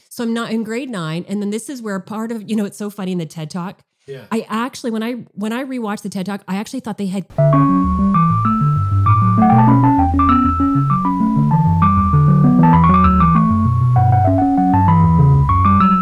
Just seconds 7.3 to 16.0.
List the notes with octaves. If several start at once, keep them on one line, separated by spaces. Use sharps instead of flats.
D3 E5
C#4 C#6
F#3
D2
G3
E3 D6
A2
A3 E6
D3
G2
G2
A2 D6
F#3
A3 F#5
B2 G5
A5
C#4 B5
C#4 A5
E2 G5
C#4
D6
B3 E6
E2
C#4
C#3
F#3 D6
C#4 B5
A3
D3
E3 A5
F#2
G3 D6
E2
D3
F#3
B3
E3 A5
E2 B5
C#6
F#3 D6
D2 E6
E3 D6
A3 C#6
F#2
B2
B2
G2 F#5
G2 F#5
C#4 E5
C#4 F#5
F#3 F#5
G2 A5
E3 B5
E2
C#3
C#2
F#2 C#6
G3 D6
F#3 E6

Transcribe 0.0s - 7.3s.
So I'm not in grade 9 and then this is where part of, you know, it's so funny in the TED Talk. Yeah. I actually when I when I rewatched the TED Talk, I actually thought they had